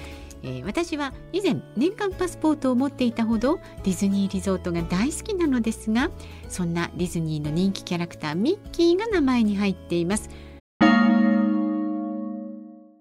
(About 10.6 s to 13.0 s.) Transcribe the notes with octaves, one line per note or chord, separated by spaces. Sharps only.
G#3 A#3 D#4 C#5 F5 C#6